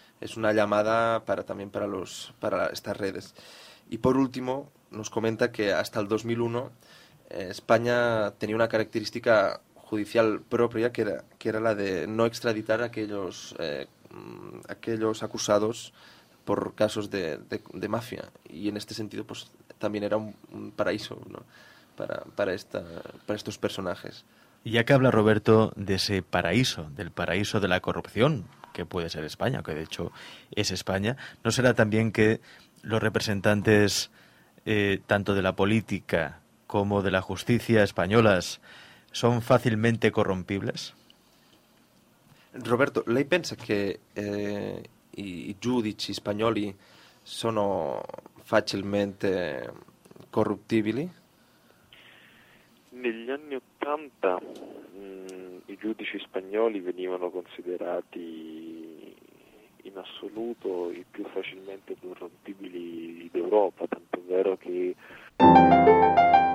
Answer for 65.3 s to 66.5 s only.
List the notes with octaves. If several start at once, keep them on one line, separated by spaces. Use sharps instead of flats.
F2 E3 G3 C4 A5
G5
F5
A4
G5
F5
G5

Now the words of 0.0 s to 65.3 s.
es una llamada para también para, los, para estas redes. Y por último, nos comenta que hasta el 2001 eh, España tenía una característica judicial propia que era, que era la de no extraditar a aquellos, eh, aquellos acusados por casos de, mafia. Y en este sentido, pues también era un, paraíso para, para, esta, para estos personajes. Y ya que habla Roberto de ese paraíso, del paraíso de la corrupción, que puede ser España, que de hecho es España, ¿no será también que los representantes eh, tanto de la política como de la justicia españolas son fácilmente corrompibles? Roberto, lei pensa che eh, i giudici spagnoli sono facilmente corruttibili? Negli anni Ottanta i giudici spagnoli venivano considerati in assoluto i più facilmente corrompibili d'Europa, tanto è vero che